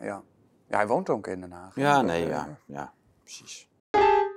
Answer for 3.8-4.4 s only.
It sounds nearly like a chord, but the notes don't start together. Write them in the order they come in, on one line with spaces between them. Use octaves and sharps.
G#4 G4 A5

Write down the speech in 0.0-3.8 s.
ja. Ja, hij woont ook in Den Haag. Ja, nee, Eh, ja, ja, precies.